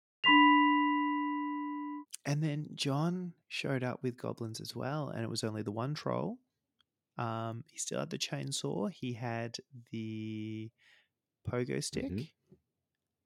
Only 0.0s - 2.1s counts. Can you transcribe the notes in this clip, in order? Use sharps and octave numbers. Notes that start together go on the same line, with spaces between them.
D4 B5 C6 B6 F7